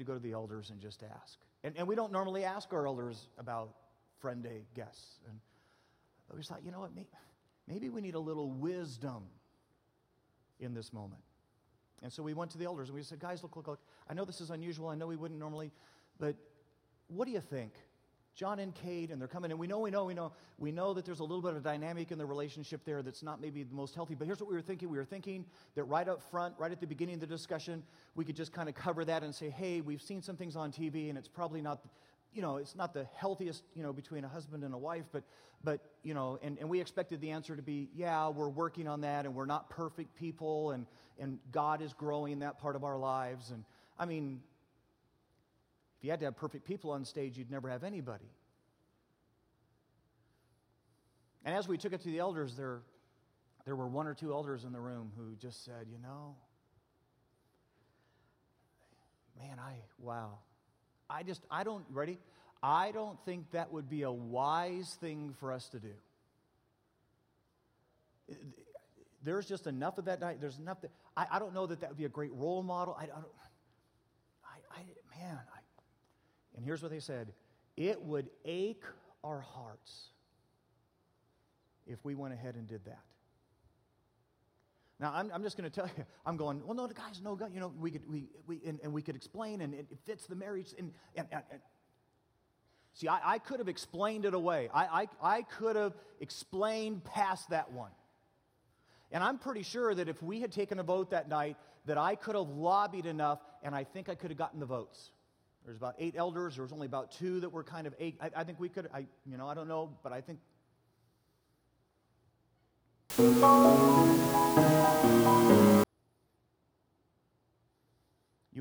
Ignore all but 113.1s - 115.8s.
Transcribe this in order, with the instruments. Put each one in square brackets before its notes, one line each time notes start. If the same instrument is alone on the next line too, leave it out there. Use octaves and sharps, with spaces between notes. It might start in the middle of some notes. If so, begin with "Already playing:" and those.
[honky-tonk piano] B2 [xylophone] A#4
[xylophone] C#5 G#5 C#6 E6
[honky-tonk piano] C#3 [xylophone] E5
[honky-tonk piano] C#3
[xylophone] G#5 B5
[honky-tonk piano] E3
[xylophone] E5
G#5 B5
[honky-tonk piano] D#3 [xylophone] D#5
[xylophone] G5 B5
[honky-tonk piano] A#2 [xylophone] D#5
[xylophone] G5 B5
[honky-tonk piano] G#2 [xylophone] C#5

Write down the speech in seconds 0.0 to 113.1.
go to the elders and just ask. And, and we don't normally ask our elders about friend day guests. And we just thought, you know what, maybe, maybe we need a little wisdom in this moment. And so we went to the elders and we said, guys, look, look, look. I know this is unusual. I know we wouldn't normally, but what do you think? Jon and Kate, and they're coming, and we know, we know, we know, we know that there's a little bit of a dynamic in the relationship there that's not maybe the most healthy. But here's what we were thinking: we were thinking that right up front, right at the beginning of the discussion, we could just kind of cover that and say, "Hey, we've seen some things on TV, and it's probably not, you know, it's not the healthiest, you know, between a husband and a wife, but, but, you know, and, and we expected the answer to be, yeah, we're working on that, and we're not perfect people, and and God is growing that part of our lives, and I mean, if you had to have perfect people on stage, you'd never have anybody. And as we took it to the elders, there, there were one or two elders in the room who just said, you know, man, I, wow. I just, I don't, ready? I don't think that would be a wise thing for us to do. There's just enough of that night. There's enough that, I, I don't know that that would be a great role model. I, I don't, I, I, man, I, and here's what they said it would ache our hearts if we went ahead and did that. Now, I'm, I'm just going to tell you, I'm going, well, no, the guy's no good. You know, we could, we, we, and, and we could explain, and it fits the marriage. And, and, and see, I, I, could have explained it away. I, I, I could have explained past that one. And I'm pretty sure that if we had taken a vote that night, that I could have lobbied enough, and I think I could have gotten the votes. There's about eight elders. There was only about two that were kind of eight. I, I think we could. I, you know, I don't know, but I think